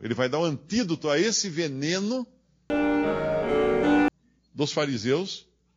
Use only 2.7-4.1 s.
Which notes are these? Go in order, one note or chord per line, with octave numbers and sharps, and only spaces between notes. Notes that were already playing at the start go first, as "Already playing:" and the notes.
Already playing: A#2 G3 A#3 D4
F#2 D#3 G#3
F2 D3 F#3 A#3
A#2 G3 B3 D4